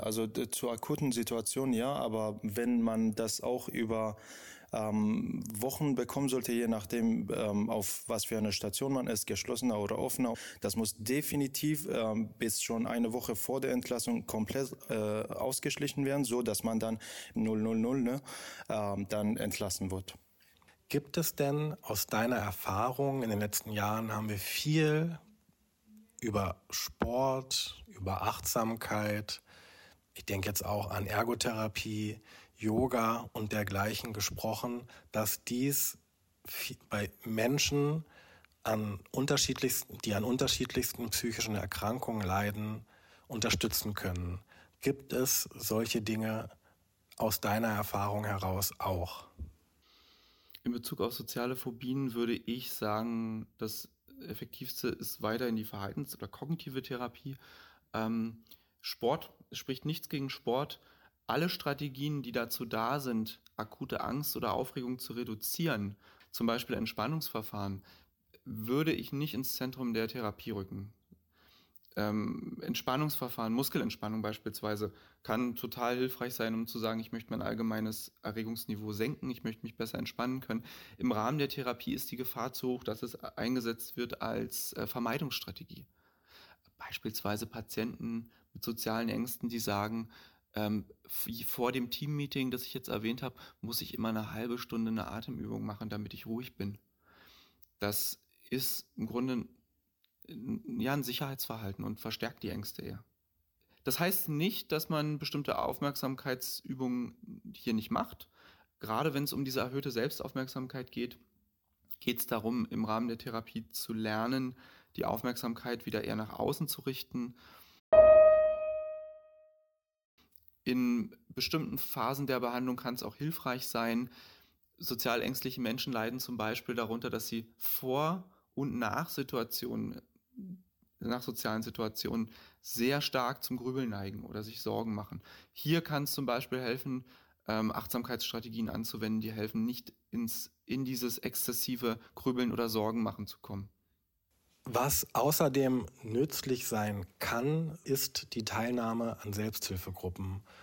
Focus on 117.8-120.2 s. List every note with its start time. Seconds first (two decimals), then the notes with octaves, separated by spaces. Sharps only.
117.93 D#5